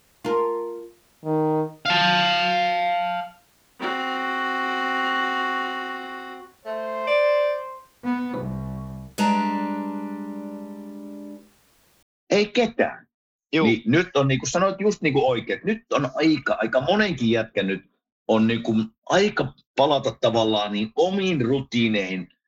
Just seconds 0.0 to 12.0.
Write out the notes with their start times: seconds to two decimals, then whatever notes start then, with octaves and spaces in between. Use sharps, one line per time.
0.25 F4 A#4
1.24 D#3
1.86 F5 A5
3.80 C4 F#4
6.65 A3 C5
7.07 D5
8.04 B3
8.38 C2
9.18 G3 G#3 D4 B4 A5 A#5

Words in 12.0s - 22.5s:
Ei ketään. Juu. Niin nyt on niin kuin sanoit just niin kuin oikein, nyt on aika, aika monenkin jätkä nyt on niin kuin aika palata tavallaan niin omiin rutiineihin,